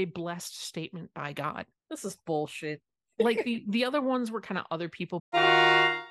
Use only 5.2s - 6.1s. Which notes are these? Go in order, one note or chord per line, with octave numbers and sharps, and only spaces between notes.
D#3 F4 F#4 F5 A#5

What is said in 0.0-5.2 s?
blessed statement by God. This is bullshit. Like the the other ones were kind of other people